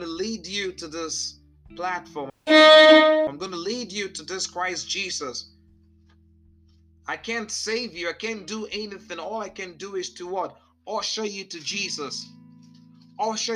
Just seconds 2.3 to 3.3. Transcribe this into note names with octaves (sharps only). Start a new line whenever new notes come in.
D#4